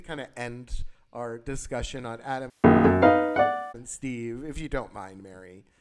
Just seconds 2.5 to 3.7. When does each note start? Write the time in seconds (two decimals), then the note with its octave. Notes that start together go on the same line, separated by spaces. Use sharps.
2.64 A#1 F#2 D#3
2.85 F#2
3.02 D#4 B4 F5
3.36 D5 F#5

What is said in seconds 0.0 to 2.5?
kind of end our discussion on Adam